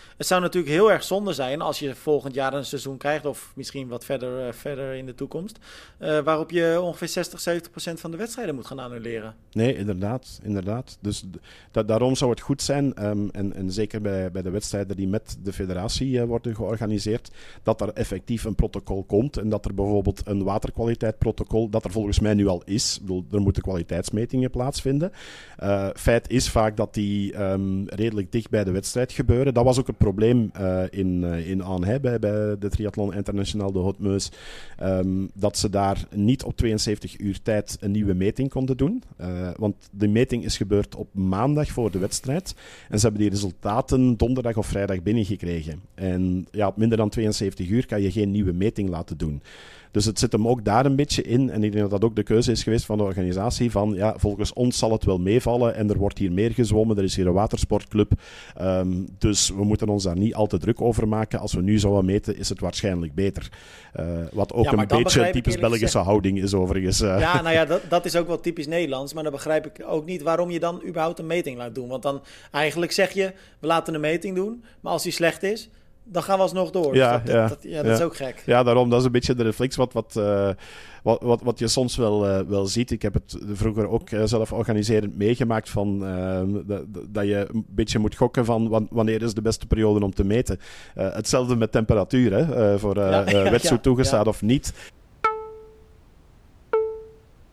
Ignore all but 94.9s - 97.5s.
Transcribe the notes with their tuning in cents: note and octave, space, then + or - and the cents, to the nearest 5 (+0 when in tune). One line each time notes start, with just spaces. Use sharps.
A4 -10
A4 +5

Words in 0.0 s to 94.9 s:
Het zou natuurlijk heel erg zonde zijn als je volgend jaar een seizoen krijgt of misschien wat verder, uh, verder in de toekomst, waarop je ongeveer 60, 70 procent van de wedstrijden moet gaan annuleren. Nee, inderdaad, inderdaad. Dus da daarom zou het goed zijn um, en, en zeker bij, bij de wedstrijden die met de federatie uh, worden georganiseerd, dat er effectief een protocol komt en dat er bijvoorbeeld een waterkwaliteitprotocol, dat er volgens mij nu al is, ik bedoel, er moeten kwaliteitsmetingen plaatsvinden. Uh, feit is vaak dat die um, redelijk dicht bij de wedstrijd gebeuren. Dat was ook het probleem uh, in, in Aanhei bij, de Triathlon International de Hotmeus, um, dat ze daar niet op 72 uur tijd een nieuwe meting konden doen. want de meting is gebeurd op maandag voor de wedstrijd en ze hebben die resultaten donderdag of vrijdag binnengekregen. En ja, op minder dan 72 uur kan je geen nieuwe meting laten doen. Dus het zit hem ook daar een beetje in. En ik denk dat dat ook de keuze is geweest van de organisatie. Van ja, volgens ons zal het wel meevallen. En er wordt hier meer gezwommen. Er is hier een watersportclub. Um, dus we moeten ons daar niet al te druk over maken. Als we nu zouden meten, is het waarschijnlijk beter. Uh, wat ook ja, een beetje typisch Belgische gezegd. houding is overigens. Uh. Ja, nou ja, dat, dat is ook wel typisch Nederlands. Maar dan begrijp ik ook niet waarom je dan überhaupt een meting laat doen. Want dan eigenlijk zeg je, we laten een meting doen. Maar als die slecht is, dan gaan we alsnog door. Ja, dus dat, ja, dat, ja, dat is ook gek. Ja, daarom, dat is een beetje de reflex wat, wat, uh, wat, wat, wat je soms wel, uh, wel ziet. Ik heb het vroeger ook uh, zelf organiserend meegemaakt van dat, dat je een beetje moet gokken van wanneer is de beste periode om te meten. hetzelfde met temperatuur, hè, voor ja, wetsuit ja, toegestaan of niet.